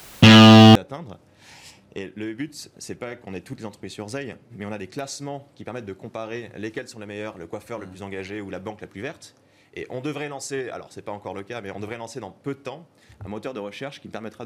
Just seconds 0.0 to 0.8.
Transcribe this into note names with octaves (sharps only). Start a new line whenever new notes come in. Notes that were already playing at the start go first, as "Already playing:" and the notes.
A2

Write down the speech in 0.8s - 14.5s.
atteindre. Et le but, c'est pas qu'on ait toutes les entreprises sur Zay, mais on a des classements qui permettent de comparer lesquels sont les meilleurs, le coiffeur le plus engagé ou la banque la plus verte. Et on devrait lancer, alors c'est pas encore le cas, mais on devrait lancer dans peu de temps un moteur de recherche qui me permettra